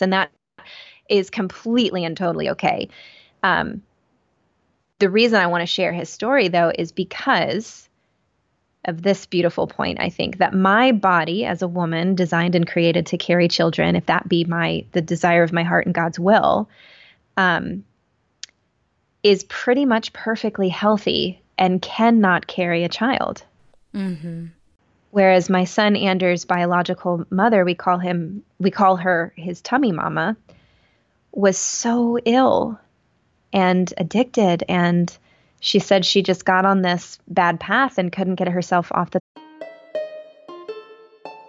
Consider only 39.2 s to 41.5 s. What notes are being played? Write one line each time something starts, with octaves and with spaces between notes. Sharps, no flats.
D#4
E5
D#5
F4
A4
A5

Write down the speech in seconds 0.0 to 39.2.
And that is completely and totally okay. Um, the reason i want to share his story though is because of this beautiful point i think that my body as a woman designed and created to carry children if that be my the desire of my heart and god's will um, is pretty much perfectly healthy and cannot carry a child. Mm-hmm. Whereas my son Anders' biological mother, we call him, we call her his tummy mama, was so ill and addicted. And she said she just got on this bad path and couldn't get herself off the